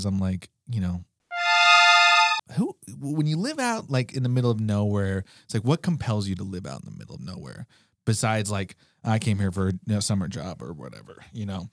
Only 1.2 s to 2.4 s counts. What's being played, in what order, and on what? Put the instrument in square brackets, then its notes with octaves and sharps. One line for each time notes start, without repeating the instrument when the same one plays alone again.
[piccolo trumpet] F5 [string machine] A5 D#6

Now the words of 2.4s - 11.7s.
who when you live out like in the middle of nowhere, it's like what compels you to live out in the middle of nowhere besides like I came here for a you know, summer job or whatever, you know.